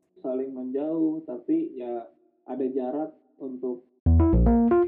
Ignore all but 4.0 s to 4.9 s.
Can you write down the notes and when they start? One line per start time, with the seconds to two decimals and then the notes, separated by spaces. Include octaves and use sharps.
4.06 E2
4.20 E4
4.33 A#1
4.46 A#3
4.71 F4